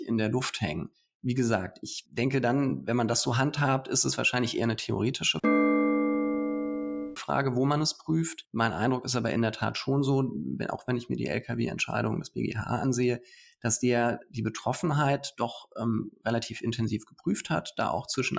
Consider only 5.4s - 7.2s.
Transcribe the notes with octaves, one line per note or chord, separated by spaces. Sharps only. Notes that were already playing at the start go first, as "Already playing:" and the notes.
A3 D4 B4 D6 C7